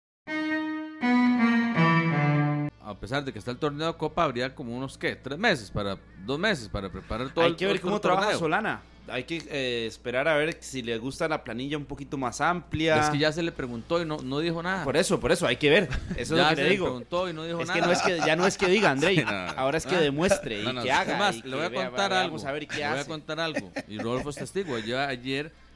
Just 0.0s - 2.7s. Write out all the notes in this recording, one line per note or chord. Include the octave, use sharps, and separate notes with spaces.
D#4
B3
A#3
E3
D3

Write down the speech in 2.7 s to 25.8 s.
a pesar de que está el torneo de Copa, habría como unos, ¿qué? Tres meses, para dos meses para preparar todo Hay el que ver cómo trabaja torneo. Solana. Hay que eh, esperar a ver si le gusta la planilla un poquito más amplia. Es que ya se le preguntó y no, no dijo nada. Por eso, por eso, hay que ver. Eso es ya lo que se le digo. preguntó y no dijo Es nada. que no es que ya no es que diga Andrei, No. ahora es que Ah. demuestre y que es haga. Además, y le voy a vea- contar algo. Vamos a ver qué le voy a hace. contar algo. Y Rodolfo es testigo. Yo ayer